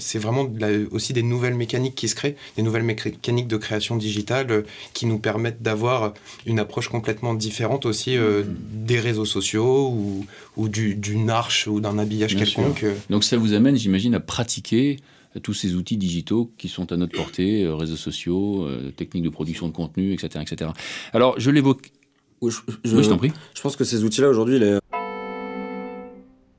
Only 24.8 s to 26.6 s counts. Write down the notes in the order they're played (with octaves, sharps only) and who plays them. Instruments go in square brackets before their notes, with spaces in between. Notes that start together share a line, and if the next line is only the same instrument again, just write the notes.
[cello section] G3 C4 [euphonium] B3 [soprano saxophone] A4 [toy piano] F5 B5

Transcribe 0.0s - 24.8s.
C'est vraiment aussi des nouvelles mécaniques qui se créent, des nouvelles mécaniques de création digitale euh, qui nous permettent d'avoir une approche complètement différente aussi euh, mm-hmm. des réseaux sociaux ou, ou d'une arche ou d'un habillage quelconque. Donc ça vous amène, j'imagine, à pratiquer tous ces outils digitaux qui sont à notre portée, réseaux sociaux, techniques de production de contenu, etc. etc. Alors, je l'évoque je, je, prie. Je pense que ces outils-là, aujourd'hui, il,